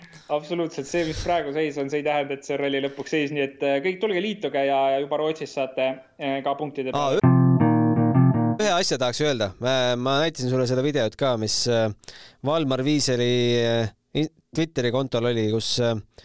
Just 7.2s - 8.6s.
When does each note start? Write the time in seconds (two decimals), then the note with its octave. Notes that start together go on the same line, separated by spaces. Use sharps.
7.24 C3 F3
7.60 A#2 D#3
7.96 A#2 D#3
8.15 C3 F3
8.34 A#2 D#3